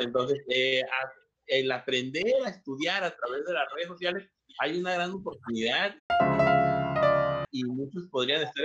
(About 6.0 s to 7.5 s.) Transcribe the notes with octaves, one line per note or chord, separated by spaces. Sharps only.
F5
D2 C#3 F3 G#3 E5
E5
F5
D#5
D5